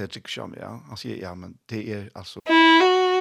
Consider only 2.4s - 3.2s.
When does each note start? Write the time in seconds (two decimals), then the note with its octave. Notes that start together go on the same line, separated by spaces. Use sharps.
2.48 E4
2.80 F#4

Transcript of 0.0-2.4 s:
jeg tykker om, ja. Han sier, ja, men det er altså